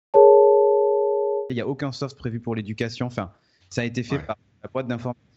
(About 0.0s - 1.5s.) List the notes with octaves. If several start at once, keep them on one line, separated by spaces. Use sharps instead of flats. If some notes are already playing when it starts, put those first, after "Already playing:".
G#4 A#4 C#5 A5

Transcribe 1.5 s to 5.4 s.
Il n'y a aucun soft prévu pour l'éducation. Enfin, ça a été fait par la boîte